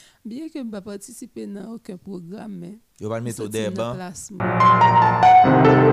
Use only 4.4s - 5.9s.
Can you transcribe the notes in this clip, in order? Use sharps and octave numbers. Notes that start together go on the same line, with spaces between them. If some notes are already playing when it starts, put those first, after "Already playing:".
Already playing: A#1 A#2 F#3
C6
A#5
A5
F#5
C2 C3 D#3
A4